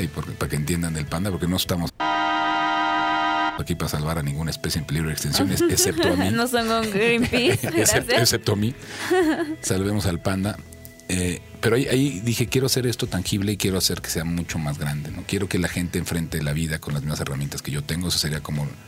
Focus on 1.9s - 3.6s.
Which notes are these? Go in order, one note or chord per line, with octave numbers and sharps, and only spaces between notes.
D#4 F5 G5 A#5 B5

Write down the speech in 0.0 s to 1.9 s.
y para que entiendan el Panda, porque no estamos